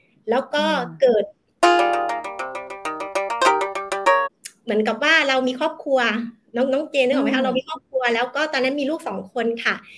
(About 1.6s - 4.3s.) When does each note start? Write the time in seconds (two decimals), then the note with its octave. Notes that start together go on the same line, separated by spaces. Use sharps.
1.63 D#3 F4 G#4
1.79 G3
1.93 D#3
2.09 A#3
2.24 G3
2.39 C3
2.55 G3
2.70 G3
2.85 D#3
3.00 G3
3.15 G3
3.30 A#3
3.41 C5
3.45 D#3 G4 A#4
3.61 G3
3.75 G3
3.92 G3
4.06 C#3 A#4 C#5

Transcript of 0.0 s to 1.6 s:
แล้วก็อืมเกิด